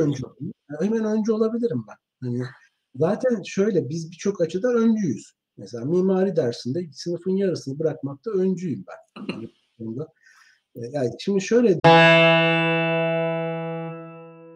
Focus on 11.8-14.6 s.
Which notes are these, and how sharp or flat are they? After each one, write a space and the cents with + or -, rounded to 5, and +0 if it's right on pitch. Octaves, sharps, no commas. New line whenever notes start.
E3 +0